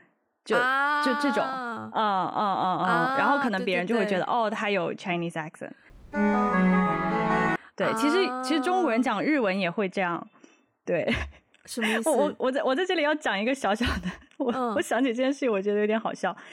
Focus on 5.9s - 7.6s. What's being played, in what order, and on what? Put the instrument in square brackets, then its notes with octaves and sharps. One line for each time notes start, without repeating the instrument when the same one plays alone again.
[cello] G#3 [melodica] D4
[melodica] B3
[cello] F#3 [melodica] C#5
[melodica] G#4
[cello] E3 [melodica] C#4
[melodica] A3
F#4